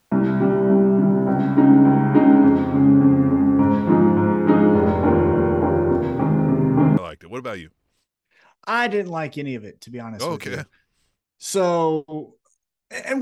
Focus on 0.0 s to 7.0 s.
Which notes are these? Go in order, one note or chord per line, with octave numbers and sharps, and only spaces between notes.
C2
C3 G3
C2
C3 G3
C#2
C#3 G#3 D#4
C#2
C#3 G#3 D#4
F2
C#3 G#3
F2
C#3 G#3
G#2
F3 G#3 D#4 G#4
G#2
F3 G#3 D#4 G#4
F1
D#2 D#3 A#3 F4
F1
D#2 D#3 A#3 F4
C3
D#3 G#3 C4
C3
D#3 G#3 C4